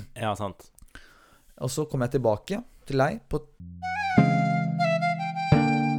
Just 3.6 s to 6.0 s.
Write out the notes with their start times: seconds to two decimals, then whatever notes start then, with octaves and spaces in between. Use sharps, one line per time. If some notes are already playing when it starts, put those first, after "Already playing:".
Already playing: F2
3.82 F#5
3.96 G#5
4.03 G5
4.10 F#5
4.17 C#3 E3 G#3 C4 F5
4.79 F5
4.84 E5
5.01 F5
5.18 G5
5.35 G5
5.52 D3 G3 A#3 D4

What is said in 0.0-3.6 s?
ja, sant. Og så kommer jeg tilbake til deg på,